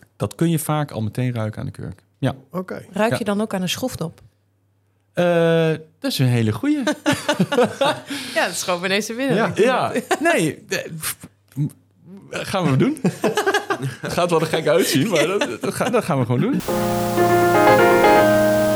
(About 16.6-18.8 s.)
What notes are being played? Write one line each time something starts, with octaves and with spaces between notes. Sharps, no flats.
A#2 F3 G#3
A#2 F3 G#3 F4
F4
F4
D#4 G#4
C3 F3 G#3 G#4 C5
F4 A#4
F4
D#4 G#4
A#2 G#3 D#4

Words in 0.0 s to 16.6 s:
Dat kun je vaak al meteen ruiken aan de kurk. Ja, Oké. Ruik Ja. je dan ook aan een schroefdop? Eh, dat is een hele goeie. Ja, dat is gewoon ineens te winnen. Ja. ja, nee, pff, gaan we doen. Het gaat wel er gek uitzien, maar dat, dat, gaan, dat gaan we gewoon doen.